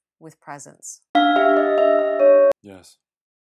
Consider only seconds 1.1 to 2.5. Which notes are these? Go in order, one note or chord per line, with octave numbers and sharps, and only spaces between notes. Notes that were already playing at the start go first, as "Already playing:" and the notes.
D4 F5
G4 E5
G4 D#5
D4 E5
G4 E5
D4 C#5